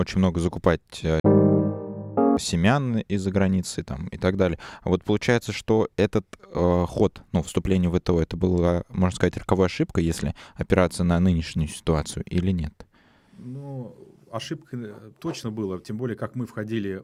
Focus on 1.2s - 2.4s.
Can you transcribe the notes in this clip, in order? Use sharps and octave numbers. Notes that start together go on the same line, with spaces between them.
G#2 D#3 G3
A#3 C#4 G#4